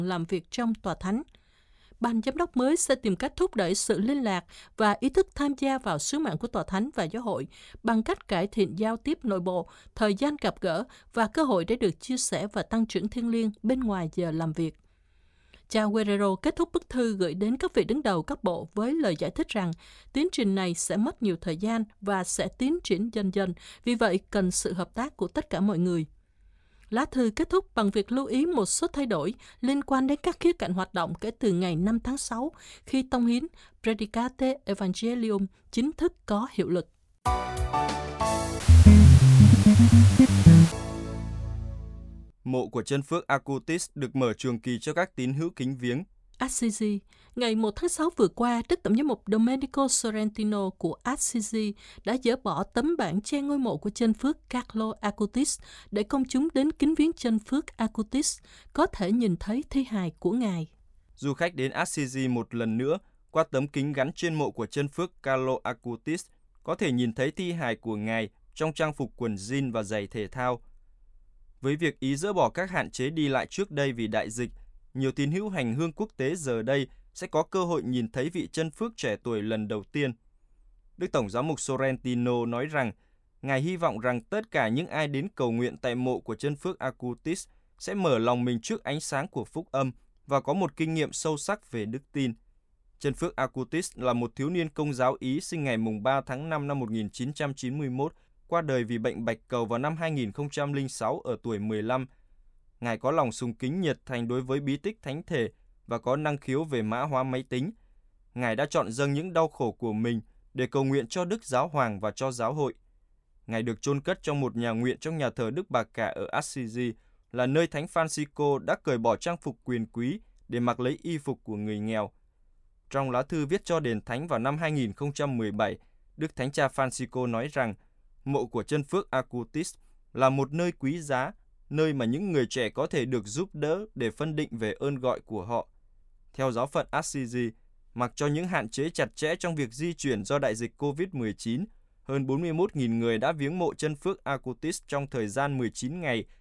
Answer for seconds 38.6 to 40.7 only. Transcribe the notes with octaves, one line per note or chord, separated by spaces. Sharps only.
E2
E2 G#3
C3
C3
G2 G#3
A#3
G2
G#3
G2 A#3
G2 A#3
G2
C4
G2
G2 E3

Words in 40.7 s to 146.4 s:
Mộ của chân phước Acutis được mở trường kỳ cho các tín hữu kính viếng Assisi. Ngày 1 tháng 6 vừa qua, Đức Tổng giám mục Domenico Sorrentino của Assisi đã dỡ bỏ tấm bản che ngôi mộ của chân phước Carlo Acutis để công chúng đến kính viếng chân phước Acutis có thể nhìn thấy thi hài của ngài. Du khách đến Assisi một lần nữa, qua tấm kính gắn trên mộ của chân phước Carlo Acutis, có thể nhìn thấy thi hài của ngài trong trang phục quần jean và giày thể thao. Với việc ý dỡ bỏ các hạn chế đi lại trước đây vì đại dịch, nhiều tín hữu hành hương quốc tế giờ đây sẽ có cơ hội nhìn thấy vị chân phước trẻ tuổi lần đầu tiên. Đức Tổng giám mục Sorrentino nói rằng, Ngài hy vọng rằng tất cả những ai đến cầu nguyện tại mộ của chân phước Acutis sẽ mở lòng mình trước ánh sáng của phúc âm và có một kinh nghiệm sâu sắc về đức tin. Chân phước Acutis là một thiếu niên công giáo Ý sinh ngày 3 tháng 5 năm 1991, qua đời vì bệnh bạch cầu vào năm 2006 ở tuổi 15 Ngài có lòng sùng kính nhiệt thành đối với bí tích thánh thể và có năng khiếu về mã hóa máy tính. Ngài đã chọn dâng những đau khổ của mình để cầu nguyện cho Đức Giáo Hoàng và cho giáo hội. Ngài được chôn cất trong một nhà nguyện trong nhà thờ Đức Bà Cả ở Assisi, là nơi Thánh Francisco đã cởi bỏ trang phục quyền quý để mặc lấy y phục của người nghèo. Trong lá thư viết cho đền thánh vào năm 2017, Đức Thánh Cha Francisco nói rằng mộ của chân phước Acutis là một nơi quý giá nơi mà những người trẻ có thể được giúp đỡ để phân định về ơn gọi của họ. Theo giáo phận Assisi, mặc cho những hạn chế chặt chẽ trong việc di chuyển do đại dịch COVID-19, hơn 41.000 người đã viếng mộ chân phước Acutis trong thời gian 19 ngày,